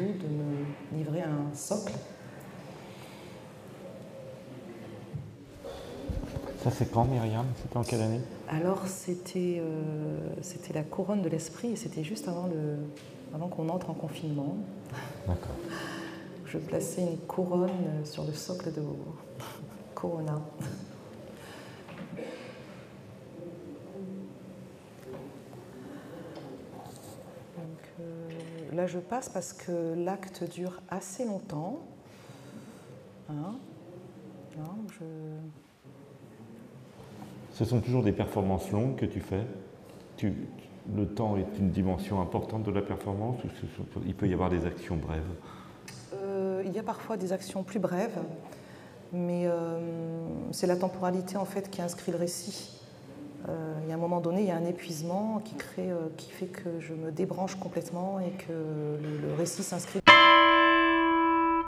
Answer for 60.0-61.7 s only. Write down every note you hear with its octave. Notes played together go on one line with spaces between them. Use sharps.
E4 D5 C6